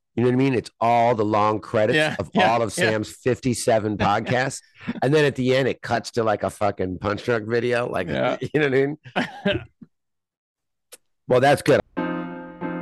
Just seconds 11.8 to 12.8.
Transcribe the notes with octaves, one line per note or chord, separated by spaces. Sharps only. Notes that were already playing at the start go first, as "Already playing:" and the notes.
F3 C4 D#4
F3 C4 D#4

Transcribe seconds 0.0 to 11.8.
You know what I mean? It's all the long credits Yeah, of yeah, all of yeah. Sam's 57 podcasts. and then at the end, it cuts to like a fucking punch drunk video. Like, you know what I mean? well, that's good.